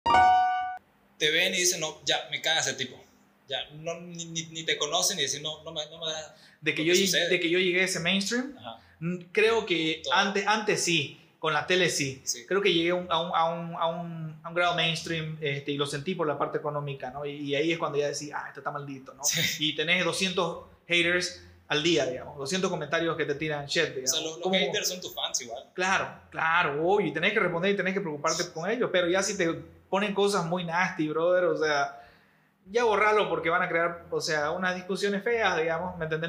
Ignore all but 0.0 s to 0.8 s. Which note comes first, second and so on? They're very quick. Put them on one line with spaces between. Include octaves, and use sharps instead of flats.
A#5 D6 F#5